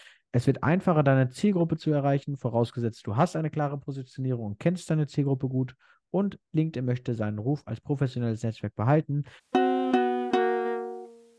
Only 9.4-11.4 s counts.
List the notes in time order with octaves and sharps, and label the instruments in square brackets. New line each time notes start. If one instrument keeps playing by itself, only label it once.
[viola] C4 [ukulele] F#4
[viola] B3 [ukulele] F#4
[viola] A#3 [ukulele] F#4